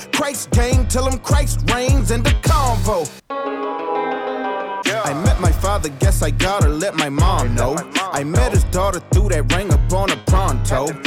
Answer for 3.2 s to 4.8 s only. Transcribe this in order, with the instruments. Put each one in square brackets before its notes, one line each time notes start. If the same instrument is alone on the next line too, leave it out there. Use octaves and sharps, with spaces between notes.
[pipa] C#4
[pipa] G#3 [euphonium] G#4
[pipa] E3
E3
C4
G#3
C4
G3
G3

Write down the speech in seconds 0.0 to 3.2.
Christ gang, tell him Christ reigns in the convo.